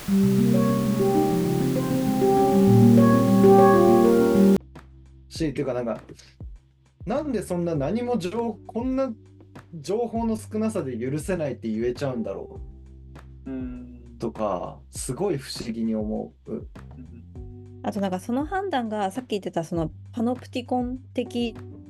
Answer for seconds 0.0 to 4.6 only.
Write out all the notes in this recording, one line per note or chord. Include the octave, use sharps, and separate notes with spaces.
G3
C3
A#3
C#5
C#4
G#3
G4
D#4
F3
C#3
C4
C5
C4
G#3
G4
C#4
G3
A#2
A#3
C#5
C4
G3
G4
C#5
F4
A#3
A#4
C#4
G3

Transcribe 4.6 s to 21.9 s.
しっていうかなんかなんでそんな何も情こんな情報の少なさで許せないって言えちゃうんだろうん。とかすごい不思議に思う。うんあとなんかその判断がさっき言ってたそのパノプティコン的